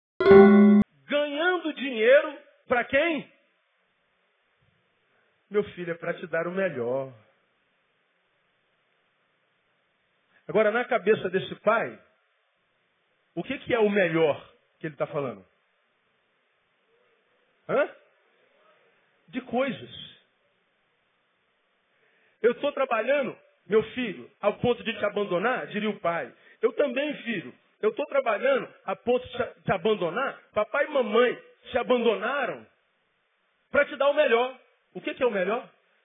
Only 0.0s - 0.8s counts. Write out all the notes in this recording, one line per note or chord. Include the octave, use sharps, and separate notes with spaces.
F#4
G4
G#3